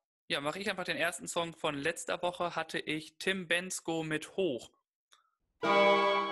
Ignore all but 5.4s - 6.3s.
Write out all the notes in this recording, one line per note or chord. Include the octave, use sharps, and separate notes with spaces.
G3 E4 A#4 B5 C#6